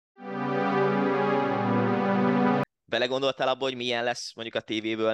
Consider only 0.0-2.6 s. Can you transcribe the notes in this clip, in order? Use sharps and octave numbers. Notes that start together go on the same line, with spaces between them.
C#3 G3 B3 G4
G3 C#4 G#4
A#2 G3 B3
C#3 G3 B3